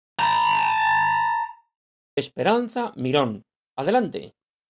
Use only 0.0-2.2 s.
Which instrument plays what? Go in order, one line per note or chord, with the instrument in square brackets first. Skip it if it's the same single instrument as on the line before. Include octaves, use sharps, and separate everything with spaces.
[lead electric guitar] A5 A#5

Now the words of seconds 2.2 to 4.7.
Esperanza Mirón. Adelante.